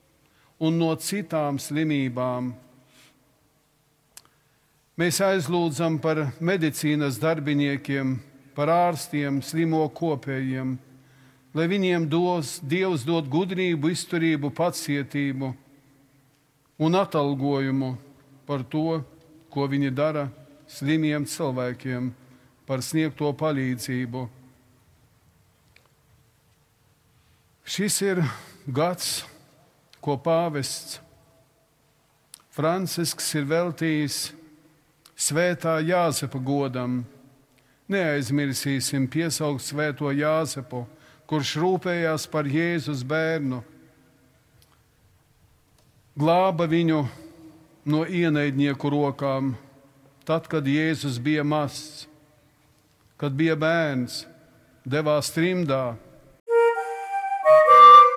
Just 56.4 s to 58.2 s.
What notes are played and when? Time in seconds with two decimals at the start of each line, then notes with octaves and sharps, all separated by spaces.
56.47 A#4
56.75 G5
57.44 D#5 C#6
57.66 B4 C5 D6